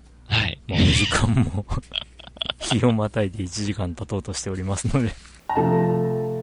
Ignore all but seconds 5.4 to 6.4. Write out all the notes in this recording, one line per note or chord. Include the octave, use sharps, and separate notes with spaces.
A#5
C3 F3 A3 A5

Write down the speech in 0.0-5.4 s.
はい。まあ、お時間も 日をまたいで1時間経とうとしておりますので、